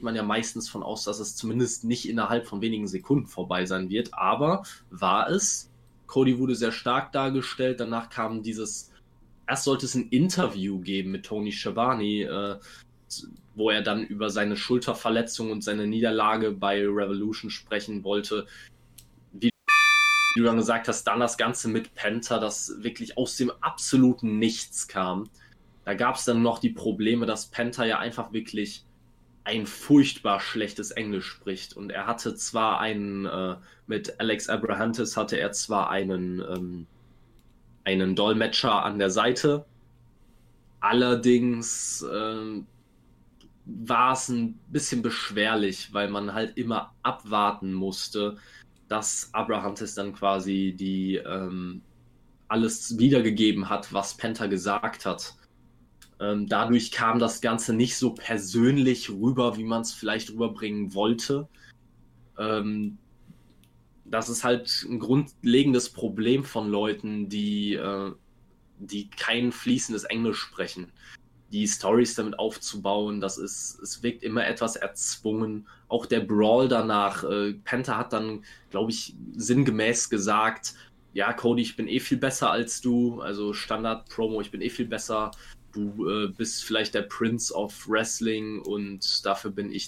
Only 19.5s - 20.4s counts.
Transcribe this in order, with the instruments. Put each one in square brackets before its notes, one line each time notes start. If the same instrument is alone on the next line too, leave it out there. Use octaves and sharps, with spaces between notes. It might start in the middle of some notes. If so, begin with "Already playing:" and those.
[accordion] D6 [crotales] A6 D#7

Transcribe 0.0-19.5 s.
man ja meistens von aus, dass es zumindest nicht innerhalb von wenigen Sekunden vorbei sein wird. Aber war es. Cody wurde sehr stark dargestellt. Danach kam dieses, erst sollte es ein Interview geben mit Tony Schiavone, äh, wo er dann über seine Schulterverletzung und seine Niederlage bei Revolution sprechen wollte. Wie